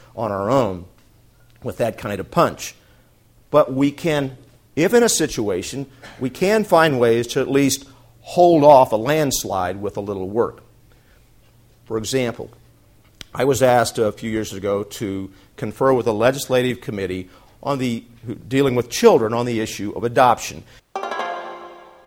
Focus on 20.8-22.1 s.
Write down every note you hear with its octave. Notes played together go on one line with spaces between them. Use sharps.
G4
F4
E4
F3 F4